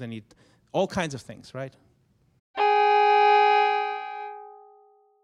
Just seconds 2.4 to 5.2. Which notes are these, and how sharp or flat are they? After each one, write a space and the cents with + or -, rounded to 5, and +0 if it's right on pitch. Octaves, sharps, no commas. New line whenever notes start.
G#4 +0 G5 -20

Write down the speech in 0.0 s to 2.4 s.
they need all kinds of things, right?